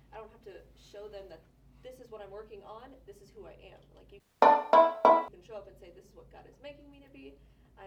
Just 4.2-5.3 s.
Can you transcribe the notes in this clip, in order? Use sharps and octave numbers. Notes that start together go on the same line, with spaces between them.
D4
E4
E4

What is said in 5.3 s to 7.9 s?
can show up and say, this is what God is making me to be. I